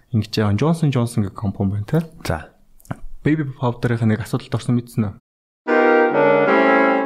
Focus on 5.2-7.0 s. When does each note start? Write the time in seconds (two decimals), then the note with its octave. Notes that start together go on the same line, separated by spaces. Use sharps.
5.68 B3 D#4 F4 G4 A#4
6.12 D3 G#3 C#4 D4 A#4
6.47 G3 A3 C4 C#4 E4